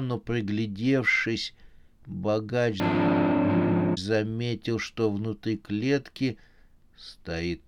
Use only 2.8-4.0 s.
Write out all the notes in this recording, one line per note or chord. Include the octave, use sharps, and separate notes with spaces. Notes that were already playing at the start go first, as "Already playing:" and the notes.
Already playing: G#2 F3 C4 D4
G#2 F3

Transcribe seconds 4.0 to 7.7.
заметил, что внутри клетки стоит